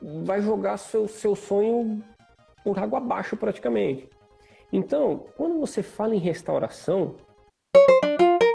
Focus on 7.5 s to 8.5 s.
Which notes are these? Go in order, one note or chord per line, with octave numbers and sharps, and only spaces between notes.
C#5
C5
D4
F4
A#4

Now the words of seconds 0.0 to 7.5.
vai jogar seu, seu sonho por água abaixo praticamente. Então, quando você fala em restauração,